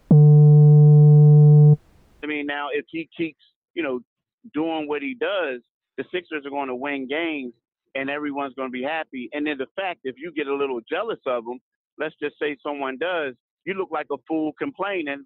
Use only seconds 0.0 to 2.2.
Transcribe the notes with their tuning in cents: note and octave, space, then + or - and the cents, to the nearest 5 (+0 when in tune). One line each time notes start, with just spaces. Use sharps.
D3 +25